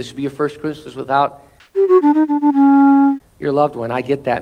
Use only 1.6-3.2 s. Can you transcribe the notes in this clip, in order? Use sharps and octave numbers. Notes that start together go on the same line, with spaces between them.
G4
F#4
D4
D#4
D4
D4
C#4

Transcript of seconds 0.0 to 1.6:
This would be your first Christmas without